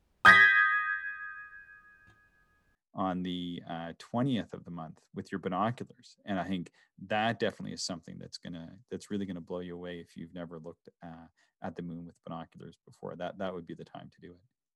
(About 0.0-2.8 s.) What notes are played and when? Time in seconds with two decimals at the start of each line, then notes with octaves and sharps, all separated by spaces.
0.25 D#6 G6 G#6 A#6 B6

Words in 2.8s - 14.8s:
on the uh, 20th of the month with your binoculars. And i think that definitely is something that's gonna that's really gonna blow you away if you've never looked uh, at the moon with binoculars before. That that would be the time to do it.